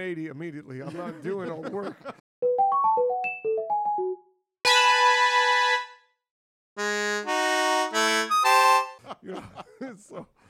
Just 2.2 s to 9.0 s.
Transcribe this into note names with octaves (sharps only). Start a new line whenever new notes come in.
B4
G5
C#6
A5
B4
F#5
E7
A4
E5
G#5
G#5
F#4
B4 G#5 A5 B5
G#3
D#4 F#4
A3 E4
D#6
G4 C5 A5